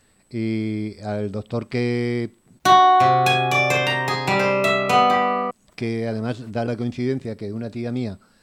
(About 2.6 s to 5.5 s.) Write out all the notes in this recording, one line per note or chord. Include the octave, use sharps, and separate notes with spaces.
F#4
C3
G#5
D5
C5
A#5
G#4
G3
C5
E5
B3
G4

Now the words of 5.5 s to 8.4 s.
que además da la coincidencia que una tía mía